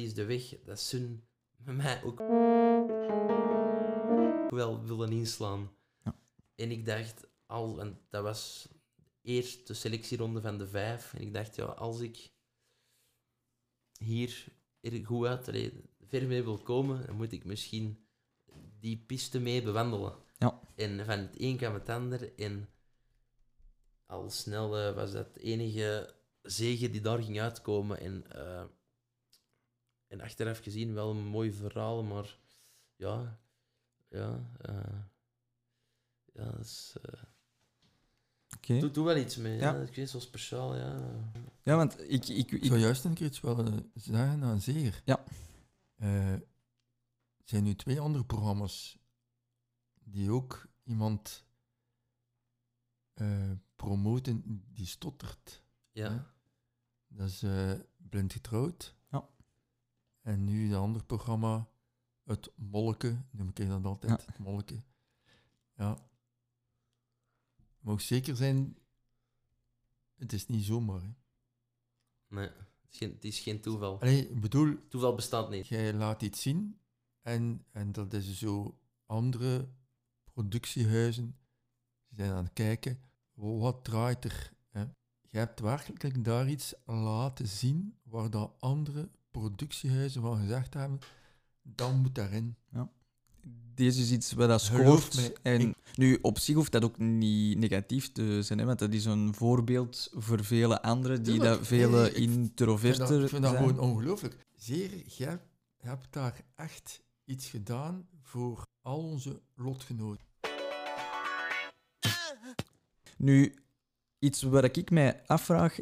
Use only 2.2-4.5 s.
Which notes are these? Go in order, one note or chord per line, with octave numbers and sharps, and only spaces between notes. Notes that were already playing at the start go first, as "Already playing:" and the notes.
Already playing: A3
A#3
A3
G#3
A#3
A3
G#3
A3
A#3 D4
E4
D#4